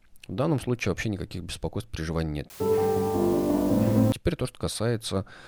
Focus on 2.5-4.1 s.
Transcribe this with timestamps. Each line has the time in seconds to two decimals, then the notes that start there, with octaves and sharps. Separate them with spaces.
2.60 G2 A4
2.77 G2 G4
2.96 G2 G4
3.14 G1 F4
3.32 G2 D4
3.50 G1 D4
3.68 A2 C4
3.87 A2
3.96 C4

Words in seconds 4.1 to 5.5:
Теперь то, что касается